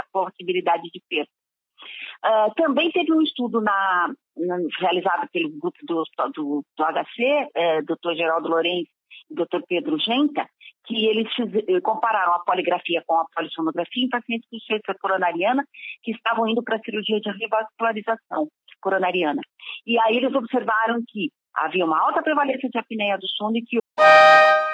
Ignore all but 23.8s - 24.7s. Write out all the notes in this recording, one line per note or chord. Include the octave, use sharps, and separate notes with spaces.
D#5 G5